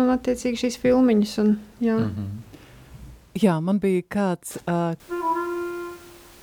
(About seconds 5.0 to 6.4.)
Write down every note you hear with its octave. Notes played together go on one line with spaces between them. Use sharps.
F4
E4
F4